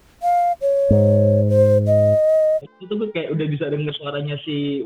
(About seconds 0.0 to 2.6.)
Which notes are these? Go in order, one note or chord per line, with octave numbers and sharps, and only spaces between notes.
F5
C#5
G#2
C5
D#5